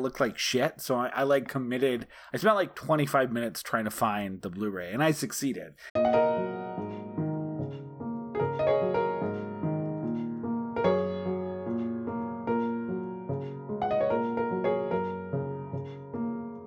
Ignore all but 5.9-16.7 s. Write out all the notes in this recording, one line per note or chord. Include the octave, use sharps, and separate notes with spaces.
A#2 D#5
F#5
A#4 D#5
F#3
G#2
D#3
C#3
A#3
G#4
C#3 A#4
D#5
G#4 C#5
F#3
A#4
G#2
D#3
A#2
A#3
A#4
F#2 G#4 C#5
F#3
A#2
A#3
A#2 A#4
F#3
C#3
G#3
F#5
D#5
C#5
A#2 A#4
A#4
F#3
G#4 C#5
F#2 A#4
C#3
C#3
A#3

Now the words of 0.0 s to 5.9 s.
looked like shit. So I, I like committed. I spent like 25 minutes trying to find the Blu-ray, and I succeeded.